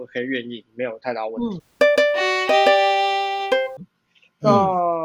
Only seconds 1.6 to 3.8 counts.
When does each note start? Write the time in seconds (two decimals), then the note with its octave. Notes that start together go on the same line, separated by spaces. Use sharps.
1.81 D5
1.98 D5
2.15 F#4
2.49 G4 D#5
2.66 D5
3.52 C5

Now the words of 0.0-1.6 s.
可以愿意，没有太大问题。